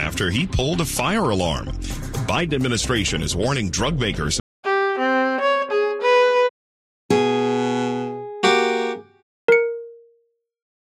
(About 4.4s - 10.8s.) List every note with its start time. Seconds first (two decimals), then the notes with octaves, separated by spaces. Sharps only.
4.64 G4
4.99 C4
5.41 C#5
5.71 G#4
6.02 B4
7.10 B2 G#4
8.43 A#3 F#4 G4 D6
9.48 A#4 C#7